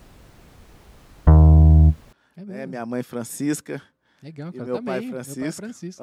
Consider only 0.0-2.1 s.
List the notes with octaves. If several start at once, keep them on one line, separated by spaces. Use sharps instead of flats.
D#2